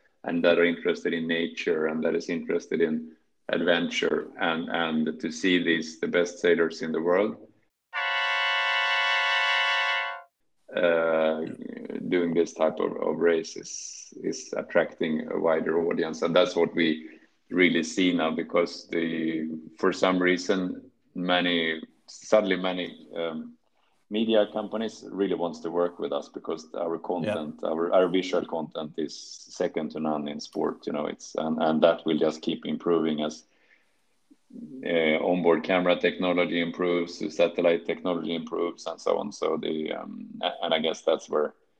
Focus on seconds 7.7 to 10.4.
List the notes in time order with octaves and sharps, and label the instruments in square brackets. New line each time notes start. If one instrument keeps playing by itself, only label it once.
[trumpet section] C5 C#5 F5 F#5 A5 B5